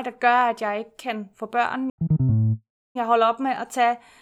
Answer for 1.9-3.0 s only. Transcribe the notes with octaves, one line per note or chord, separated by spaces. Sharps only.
E3
D#3
C3
A2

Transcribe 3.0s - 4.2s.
Jeg holder op med at tage